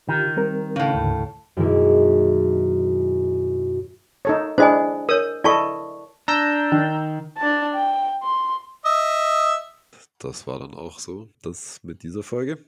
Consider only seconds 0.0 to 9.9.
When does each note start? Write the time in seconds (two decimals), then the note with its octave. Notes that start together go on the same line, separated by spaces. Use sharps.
0.09 D3 D#3 F4 G4
0.36 G3 C4 A#4
0.76 A2 C#3 C#4
0.95 D2 G#2 D3
1.57 F#2 B2 D#3 G#3 A#3 E4
4.25 D#4 A4 C#5
4.58 D4 E4 G#4 C5 D#5 G#5
5.09 A#4 C#5 D#6
5.44 E4 A4 D5 D#5 A5 C#6
6.28 D4 A#5 E6 G6
6.72 D#3
7.38 D4 A5
7.75 G5
8.23 C6
8.85 D#5 E5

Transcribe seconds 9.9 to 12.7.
das war dann auch so, das mit dieser Folge.